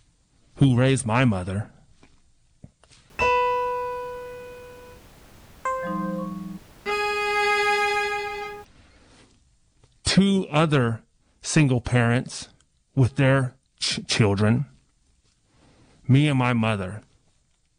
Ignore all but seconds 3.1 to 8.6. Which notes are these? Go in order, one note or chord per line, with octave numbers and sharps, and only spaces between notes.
B4 B5 E7
C5
F3 G3 D#4
C#6
G#4 G#5